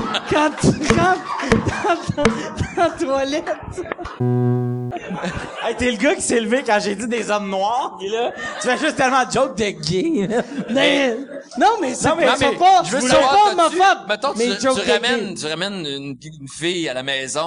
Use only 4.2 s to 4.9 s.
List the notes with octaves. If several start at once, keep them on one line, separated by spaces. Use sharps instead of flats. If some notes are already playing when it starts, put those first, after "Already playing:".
Already playing: B2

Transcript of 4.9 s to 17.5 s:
hey, t'es le gars qui s'est levé quand j'ai dit des hommes noirs, pis là, tu fais juste tellement de jokes de gay. Mais, non, mais c'est pas, non, mais pas, Je veux pas homophobe. Mettons, tu, ramènes, tu ramènes une, une fille à la maison.